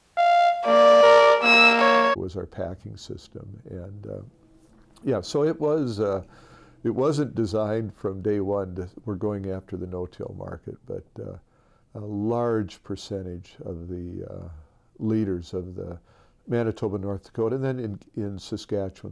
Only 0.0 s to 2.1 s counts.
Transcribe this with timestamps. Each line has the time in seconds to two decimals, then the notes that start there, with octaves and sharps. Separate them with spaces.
0.18 F5
0.66 A#3 D5
1.03 A#4
1.43 A#3 E6
1.80 C#5